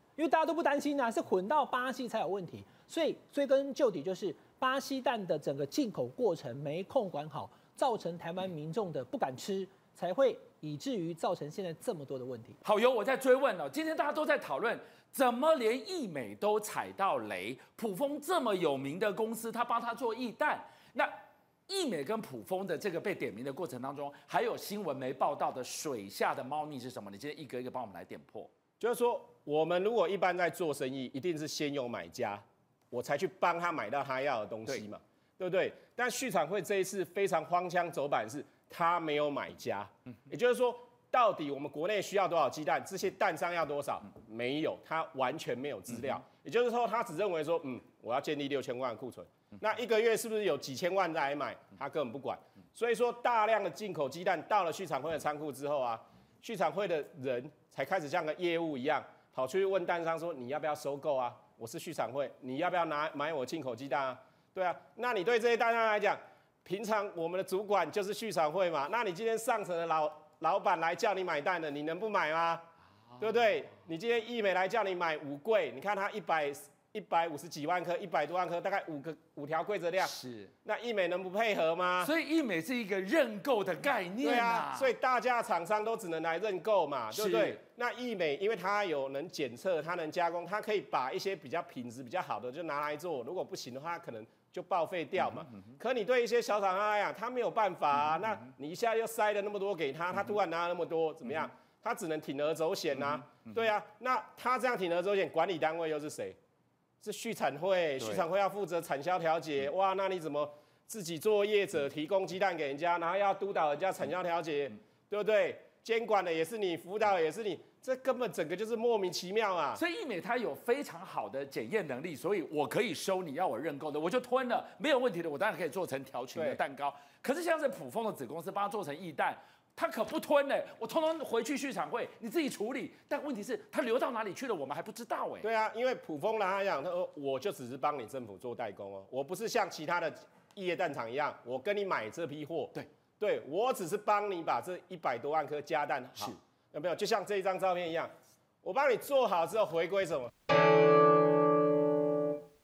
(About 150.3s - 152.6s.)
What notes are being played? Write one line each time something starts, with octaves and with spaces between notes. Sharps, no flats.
D3 E3 C#4 D4